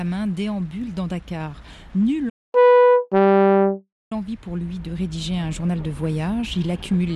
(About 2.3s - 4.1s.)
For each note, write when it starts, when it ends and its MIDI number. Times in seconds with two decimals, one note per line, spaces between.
2.55 2.98 71
3.13 3.72 55